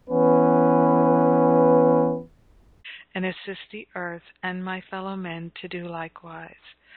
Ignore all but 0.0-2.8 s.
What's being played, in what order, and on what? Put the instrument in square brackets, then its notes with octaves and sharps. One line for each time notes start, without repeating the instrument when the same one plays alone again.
[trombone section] E3 B3 C#4 B4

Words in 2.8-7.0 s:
and assist the earth and my fellow men to do likewise.